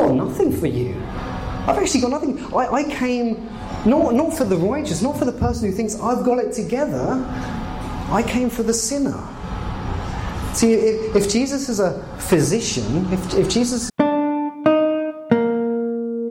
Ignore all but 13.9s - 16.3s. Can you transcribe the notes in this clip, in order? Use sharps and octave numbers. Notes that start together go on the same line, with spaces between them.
D4
D#4
A#3